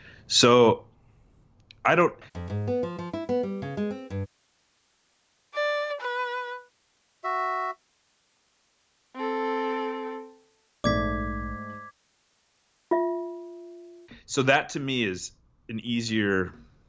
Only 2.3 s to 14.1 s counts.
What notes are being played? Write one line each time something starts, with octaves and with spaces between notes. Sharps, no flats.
F2
G#2
B3
F3
F3
E4
B3
G3
C#3
G#3
C4
G2
D5
B4
F#4 E5
C4 A4
A#1 G#2 A3 D5 D6 G#6 B6
F4 E5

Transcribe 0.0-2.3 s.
So I don't.